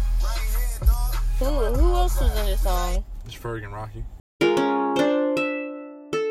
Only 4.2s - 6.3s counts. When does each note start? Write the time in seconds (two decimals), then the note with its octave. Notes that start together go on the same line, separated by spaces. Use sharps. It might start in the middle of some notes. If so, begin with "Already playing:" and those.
4.41 G#3 F4 A#4
4.57 C#4
4.96 D4 C5
5.37 E5
6.13 A4